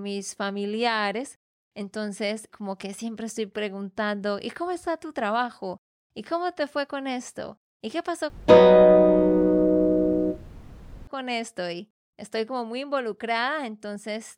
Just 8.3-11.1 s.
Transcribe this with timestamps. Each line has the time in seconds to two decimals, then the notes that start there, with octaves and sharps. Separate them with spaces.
8.48 F#3 G3 B3 D#4 B4 D#5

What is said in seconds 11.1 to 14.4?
con esto? Y estoy como muy involucrada, entonces